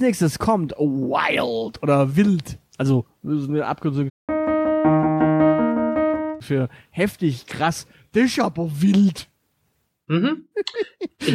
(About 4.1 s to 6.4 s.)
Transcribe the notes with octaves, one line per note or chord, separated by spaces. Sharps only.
D#4
D#4
D#4
D#3
D#3
D#3
D#4
A#3
D#4
D#4
D#4